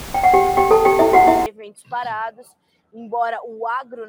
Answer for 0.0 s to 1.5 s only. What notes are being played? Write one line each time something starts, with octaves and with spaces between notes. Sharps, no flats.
G5
F#5
G4 G5
G4 G5
A4 A5
G4 G5
E4 E5
F#4 F#5
E4 E5